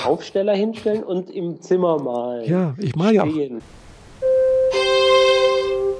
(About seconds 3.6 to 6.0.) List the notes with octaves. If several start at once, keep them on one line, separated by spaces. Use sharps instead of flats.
C5
G4 C5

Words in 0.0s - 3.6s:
Aufsteller hinstellen und im Zimmer malen. Ja, ich mal ja auch,